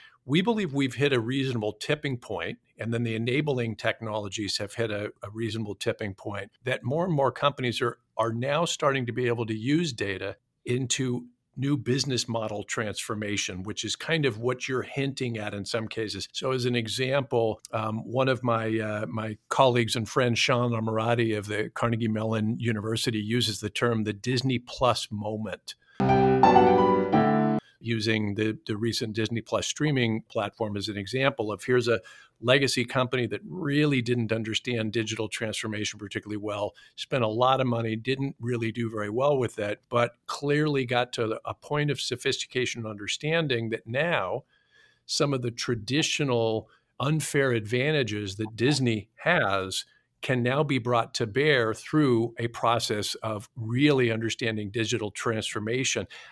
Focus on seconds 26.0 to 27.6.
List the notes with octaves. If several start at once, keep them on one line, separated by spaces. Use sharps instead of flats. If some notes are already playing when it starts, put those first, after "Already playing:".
Already playing: C2 C3 G3
G5
G2 F#3 B3 D4 A5
F#5
G5
B5
D3 A3 E4 G5